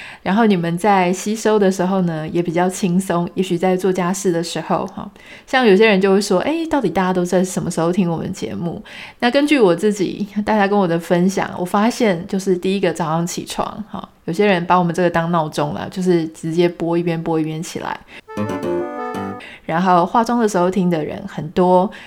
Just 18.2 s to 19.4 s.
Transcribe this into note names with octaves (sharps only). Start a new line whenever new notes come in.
A4
G#2
F#2 D4
F2 D4
B3
A4
G2 B3